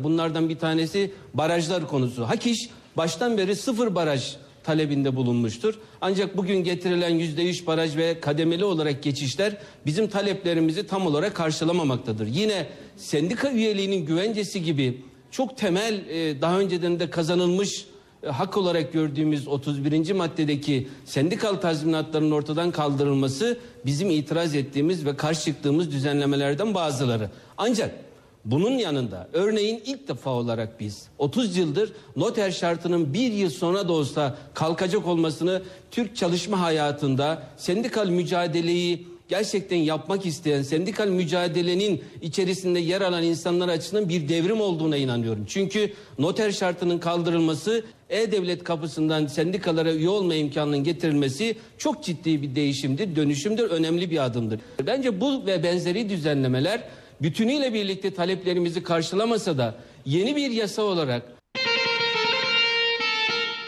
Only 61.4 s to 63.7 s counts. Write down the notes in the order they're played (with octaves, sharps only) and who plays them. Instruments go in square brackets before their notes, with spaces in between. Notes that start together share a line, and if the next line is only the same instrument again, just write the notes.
[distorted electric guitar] C5
A#4
C5
A#4
A#4
A4
A#4
C5
A#4
A4
A#4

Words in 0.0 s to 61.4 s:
Bunlardan bir tanesi barajlar konusu. Hak iş baştan beri sıfır baraj talebinde bulunmuştur. Ancak bugün getirilen yüzde üç baraj ve kademeli olarak geçişler bizim taleplerimizi tam olarak karşılamamaktadır. Yine sendika üyeliğinin güvencesi gibi çok temel e, daha önceden de kazanılmış e, hak olarak gördüğümüz 31. maddedeki sendikal tazminatların ortadan kaldırılması bizim itiraz ettiğimiz ve karşı çıktığımız düzenlemelerden bazıları. Ancak bunun yanında örneğin ilk defa olarak biz 30 yıldır noter şartının bir yıl sonra da olsa kalkacak olmasını Türk çalışma hayatında sendikal mücadeleyi gerçekten yapmak isteyen sendikal mücadelenin içerisinde yer alan insanlar açısından bir devrim olduğuna inanıyorum. Çünkü noter şartının kaldırılması e-devlet kapısından sendikalara üye olma imkanının getirilmesi çok ciddi bir değişimdir, dönüşümdür, önemli bir adımdır. Bence bu ve benzeri düzenlemeler bütünüyle birlikte taleplerimizi karşılamasa da yeni bir yasa olarak